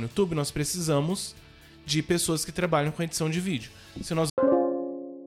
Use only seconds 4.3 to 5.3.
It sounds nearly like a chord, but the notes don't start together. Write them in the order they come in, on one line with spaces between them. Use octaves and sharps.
C5 C#4 D5 F4